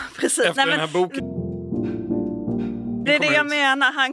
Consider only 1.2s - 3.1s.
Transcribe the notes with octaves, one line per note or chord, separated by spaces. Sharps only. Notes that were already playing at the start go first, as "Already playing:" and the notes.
Already playing: F2 C3 G3 A#3
F2 C3 G3 A#3
A#1 A2 G3 D4 F4
A#1 A2 G3 D4 F4
A#1 A#2 G3
A#2 G3